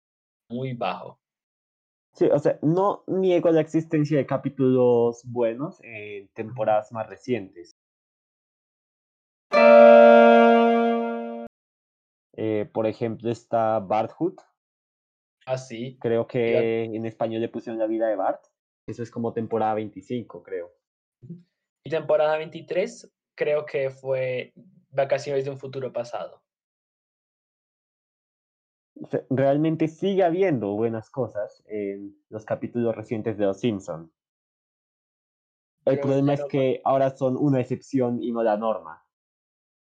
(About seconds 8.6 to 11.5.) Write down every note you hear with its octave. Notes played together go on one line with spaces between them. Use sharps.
A#3 D5 E5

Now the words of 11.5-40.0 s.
Eh, por ejemplo, está Barthood. Así. Creo que en español le pusieron la vida de Bart. Eso es como temporada 25, creo. Y temporada 23 creo que fue Vacaciones de un futuro pasado. Realmente sigue habiendo buenas cosas en los capítulos recientes de Los Simpson. El Pero problema ya es que ahora son una excepción y no la norma.